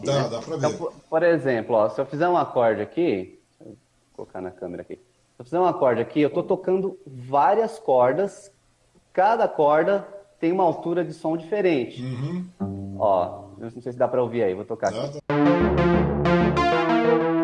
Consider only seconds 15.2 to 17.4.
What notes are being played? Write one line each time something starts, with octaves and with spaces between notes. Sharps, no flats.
D3
F3
D2
F3
D2
D2
F3
D2
F4
E3
A#3
E3
E3